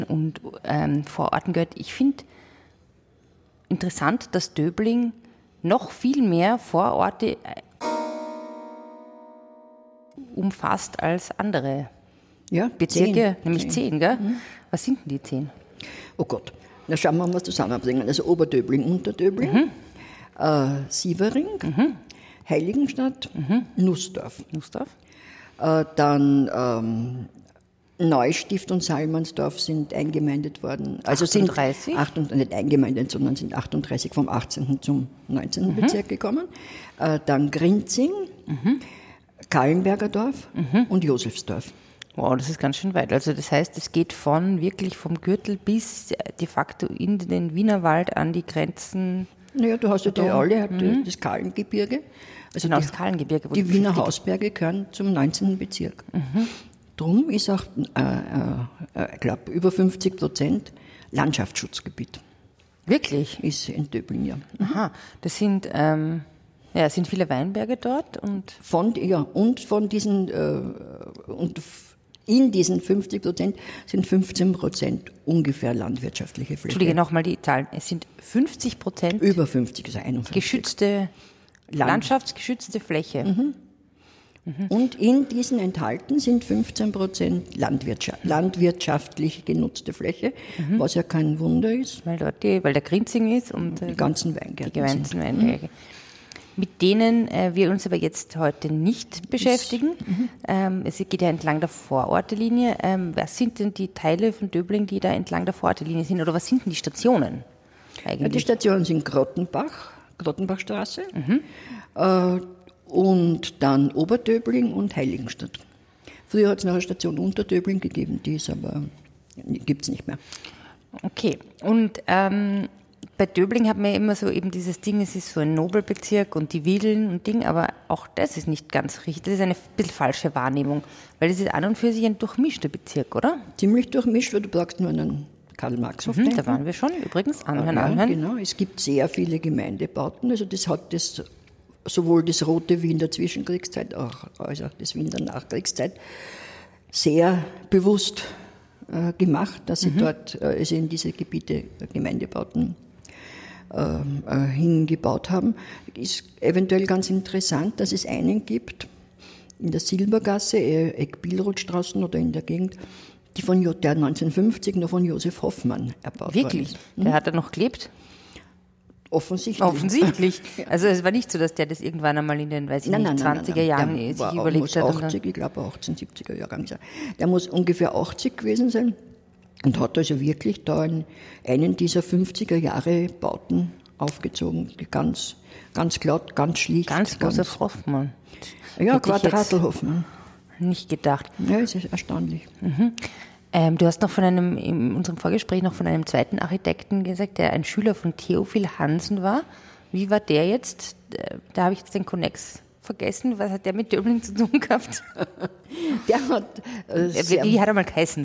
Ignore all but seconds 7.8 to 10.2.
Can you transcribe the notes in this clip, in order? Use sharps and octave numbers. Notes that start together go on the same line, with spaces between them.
A#3 B3 D4 D#4 F#4 A#4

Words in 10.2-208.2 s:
umfasst als andere ja, Bezirke, zehn. nämlich zehn, zehn gell? Mhm. Was sind denn die zehn? Oh Gott, na schauen wir mal zusammenbringen. Also Oberdöbling, Unterdöbling, mhm. äh, Sievering, mhm. Heiligenstadt, mhm. Nussdorf. Nussdorf. Äh, dann ähm, Neustift und Salmansdorf sind eingemeindet worden. Also 38? sind 38, nicht eingemeindet, sondern sind 38 vom 18. zum 19. Mhm. Bezirk gekommen. Äh, dann Grinzing, mhm. Kallenberger Dorf mhm. und Josefsdorf. Wow, das ist ganz schön weit. Also das heißt, es geht von wirklich vom Gürtel bis de facto in den Wienerwald an die Grenzen. Naja, du hast ja die alle, mhm. das Kahlengebirge. Also genau, die, das Kahlengebirge. Die Wiener Hausberge gehören zum 19. Bezirk. Mhm. Drum ist auch, äh, äh, ich glaube, über 50 Prozent Landschaftsschutzgebiet. Wirklich? Ist in Döbling, ja. Aha, das sind, ähm, ja, sind viele Weinberge dort und? Von, ja, und von diesen, äh, und in diesen 50 Prozent sind 15 Prozent ungefähr landwirtschaftliche Fläche. Entschuldige nochmal die Zahlen. Es sind 50 Prozent? Über 50, also 51. Geschützte, Land. landschaftsgeschützte Fläche. Mhm. Mhm. Und in diesen enthalten sind 15 Prozent Landwirtschaft, landwirtschaftlich genutzte Fläche, mhm. was ja kein Wunder ist. Weil dort die, weil der Grinzing ist und die ganzen Weingärten. Die ganzen Weinberge. Mit denen äh, wir uns aber jetzt heute nicht beschäftigen. Mhm. Ähm, es geht ja entlang der Vorortelinie. Ähm, was sind denn die Teile von Döbling, die da entlang der Vorortelinie sind? Oder was sind denn die Stationen? Eigentlich? Die Stationen sind Grottenbach, Grottenbachstraße. Mhm. Äh, und dann Oberdöbling und Heiligenstadt. Früher hat es noch eine Station Unterdöbling gegeben, die ist aber, gibt es nicht mehr. Okay, und ähm, bei Döbling hat man ja immer so eben dieses Ding, es ist so ein Nobelbezirk und die Wiedeln und Ding, aber auch das ist nicht ganz richtig. Das ist eine bisschen falsche Wahrnehmung, weil das ist an und für sich ein durchmischter Bezirk, oder? Ziemlich durchmischt, weil du brauchst nur einen Karl-Marx-Hof mhm, Da waren wir schon übrigens, anhören, ja, anhören. Genau, es gibt sehr viele Gemeindebauten, also das hat das sowohl das Rote Wien der Zwischenkriegszeit auch, als auch das Wien der Nachkriegszeit sehr bewusst äh, gemacht, dass sie mhm. dort äh, also in diese Gebiete äh, Gemeindebauten äh, hingebaut haben. Ist eventuell ganz interessant, dass es einen gibt in der Silbergasse, äh, Eck Bielrothstraßen oder in der Gegend, die von der 1950 noch von Josef Hoffmann erbaut Wirklich? Wirklich? Der hat da noch gelebt? Offensichtlich. Offensichtlich. Also es war nicht so, dass der das irgendwann einmal in den, weiß ich nein, nicht, nein, 20er nein, Jahren der sich überlegt hat. 80, ich glaube 18, 70er Jahren. Der muss ungefähr 80 gewesen sein und hat also wirklich da einen, einen dieser 50er Jahre Bauten aufgezogen, ganz, ganz glatt, ganz schlicht. Ganz Josef Hoffmann. Ja, Quadratel Hoffmann. Nicht gedacht. Ja, es ist erstaunlich. Mhm. Ähm, du hast noch von einem, in unserem Vorgespräch noch von einem zweiten Architekten gesagt, der ein Schüler von Theophil Hansen war. Wie war der jetzt? Äh, Da habe ich jetzt den Connex vergessen. Was hat der mit Döbling zu tun gehabt? Der hat, äh, Wie, sehr, wie hat er mal geheißen?